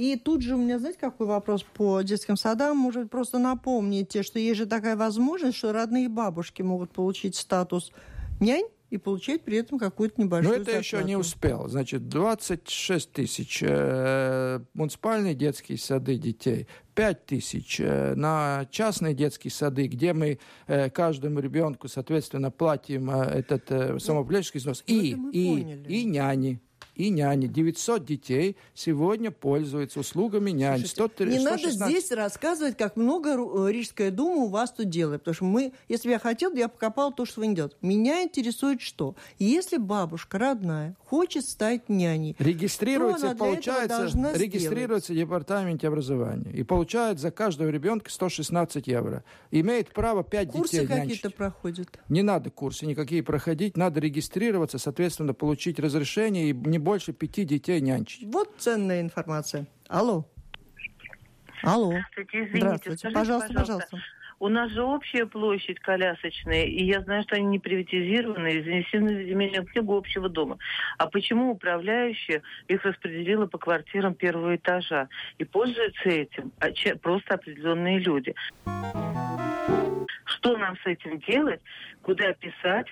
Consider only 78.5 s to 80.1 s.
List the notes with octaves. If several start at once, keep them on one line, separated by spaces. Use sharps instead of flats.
G2 F4 C#6
A#4 F5 G5
G#2 E3 G#3 A3 G#4
B2 F#4 A5
D#4 F4 E5
C#3 G#3 A3 F#4 G4 A4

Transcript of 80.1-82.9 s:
Что нам с этим делать? Куда писать?